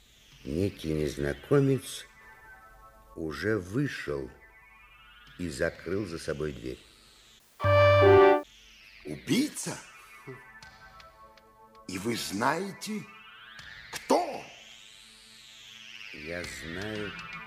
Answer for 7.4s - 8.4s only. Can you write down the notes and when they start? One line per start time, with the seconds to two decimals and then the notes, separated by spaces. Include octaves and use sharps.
7.64 G2 D5
8.02 D4 F#4 G4